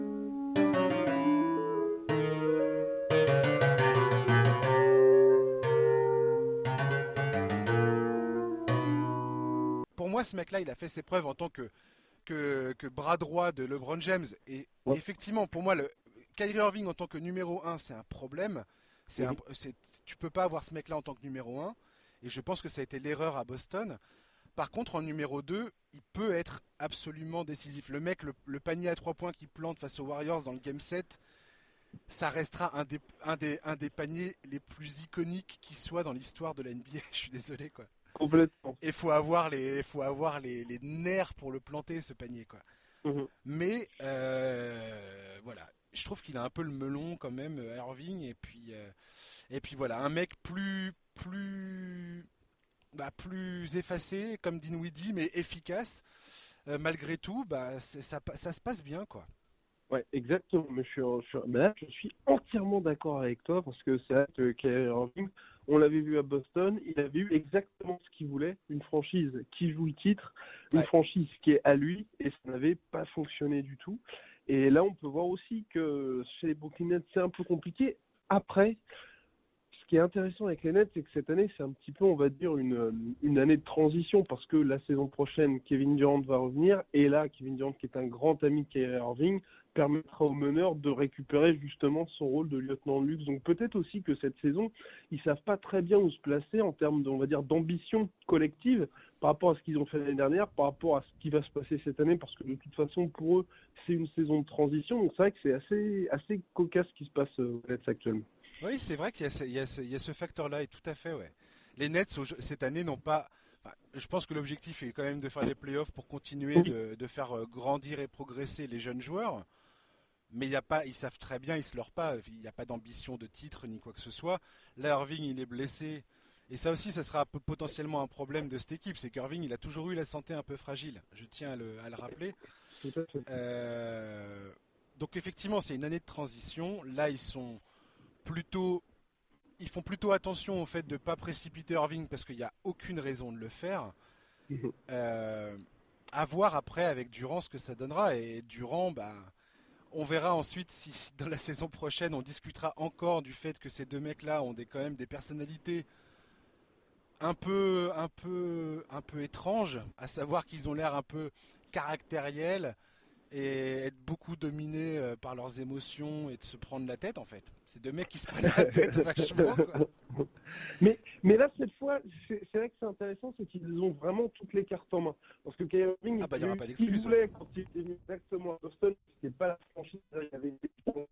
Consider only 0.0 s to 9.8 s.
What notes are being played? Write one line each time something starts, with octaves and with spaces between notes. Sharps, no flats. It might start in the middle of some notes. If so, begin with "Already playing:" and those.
Already playing: G#3 C#4
G3 D4
F#3 C#4
F3 D#4
E3 C#4
D4
E4
A4
G#4
D#3 A4
A#4
B4
C#5
D#3 C#5
C#3 C#5
D3 C5
C#3 B4
C3
B2
B2
A#2 F#4
G4
B2 B4
C3 C5
C#5
C5
C#5
C5
C5
C3 A#4
C3
C#3
C#3
C#3 A4
G2
G#2
A#2
E4
F4
E4
B2 D#4
D4
D#4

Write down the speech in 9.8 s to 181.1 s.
Pour moi, ce mec-là, il a fait ses preuves en tant que que, que bras droit de LeBron James. Et effectivement, pour moi, le Kyrie Irving en tant que numéro 1, c'est un problème. C'est un, tu peux pas avoir ce mec-là en tant que numéro 1. Et je pense que ça a été l'erreur à Boston. Par contre, en numéro 2, il peut être absolument décisif. Le mec, le, panier à 3 points qu'il plante face aux Warriors dans le Game 7, ça restera un des, un des, un des paniers les plus iconiques qui soit dans l'histoire de la NBA. Je suis désolé, quoi. Complètement. Et faut avoir les, faut avoir les, les nerfs pour le planter, ce panier, quoi. Mhm. Mais euh, voilà, je trouve qu'il a un peu le melon quand même, Irving. Et puis, euh, et puis voilà, un mec plus, plus bah, plus effacé, comme Dinwiddie, mais efficace. Euh, malgré tout, bah, ça, ça se passe bien, quoi. Ouais, exactement. Mais je suis, là, je suis entièrement d'accord avec toi parce que c'est vrai que Kyrie Irving, on l'avait vu à Boston, il avait eu exactement ce qu'il voulait, une franchise qui joue le titre, une franchise qui est à lui, et ça n'avait pas fonctionné du tout. Et là, on peut voir aussi que chez les Brooklyn Nets, c'est un peu compliqué. Après, ce qui est intéressant avec les Nets, c'est que cette année, c'est un petit peu, on va dire, une, une année de transition parce que la saison prochaine, Kevin Durant va revenir et là, Kevin Durant, qui est un grand ami de Kyrie Irving, permettra au meneur de récupérer justement son rôle de lieutenant de luxe. Donc peut-être aussi que cette saison, ils savent pas très bien où se placer en termes, on va dire, d'ambition collective par rapport à ce qu'ils ont fait l'année dernière, par rapport à ce qui va se passer cette année, parce que de toute façon, pour eux, c'est une saison de transition. Donc c'est vrai que c'est assez, assez cocasse ce qui se passe aux Nets actuellement. Oui, c'est vrai qu'il y a ce, facteur-là, et tout à fait, ouais. Les Nets, cette année, n'ont pas... je pense que l'objectif est quand même de faire les playoffs pour continuer de, faire euh, grandir et progresser les jeunes joueurs. Mais y a pas, ils savent très bien, ils se leurrent pas. Il n'y a pas d'ambition de titre ni quoi que ce soit. Là, Irving, il est blessé. Et ça aussi, ça sera potentiellement un problème de cette équipe. C'est qu'Irving, il a toujours eu la santé un peu fragile. Je tiens à le, à le rappeler. Euh, donc effectivement, c'est une année de transition. Là, ils sont plutôt ils font plutôt attention au fait de ne pas précipiter Irving parce qu'il n'y a aucune raison de le faire. Mhm. Euh, à voir après avec Durant ce que ça donnera. Et Durant, bah, on verra ensuite si dans la saison prochaine on discutera encore du fait que ces deux mecs-là ont des, quand même des personnalités un peu, un peu, un peu étranges, à savoir qu'ils ont l'air un peu caractériels et être beaucoup dominés euh, par leurs émotions et de se prendre la tête en fait. C'est deux mecs qui se prennent la tête vachement. Mais, mais là cette fois, c'est vrai que c'est intéressant, c'est qu'ils ont vraiment toutes les cartes en main. Parce que Kyrie Irving, ah bah, il, pas il voulait quand il était venu exactement à Boston, c'était pas la franchise, il y avait